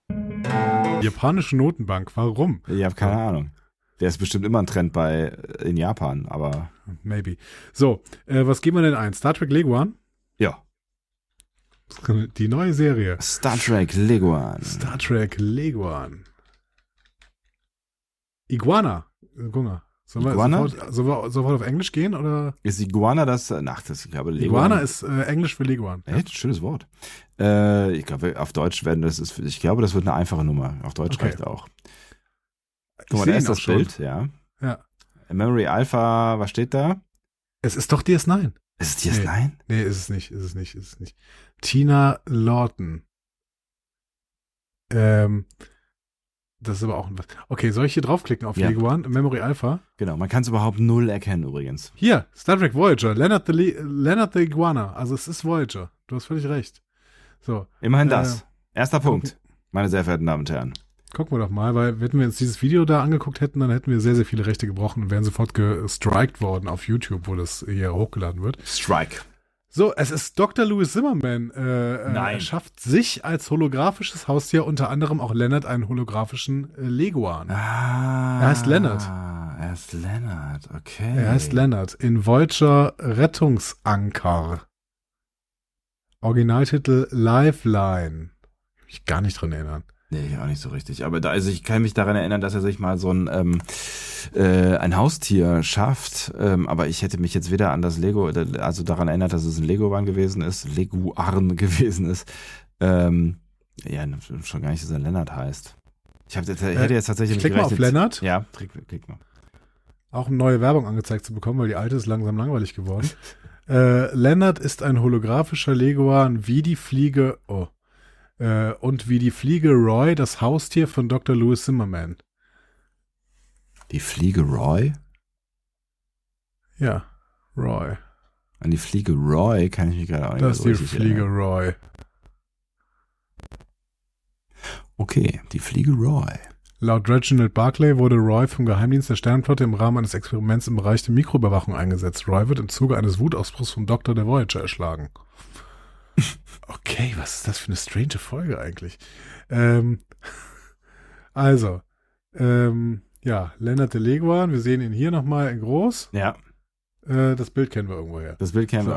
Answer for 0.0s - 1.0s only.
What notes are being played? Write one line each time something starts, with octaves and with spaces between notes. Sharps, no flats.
G#3
G#3
B2
A2 A3
E3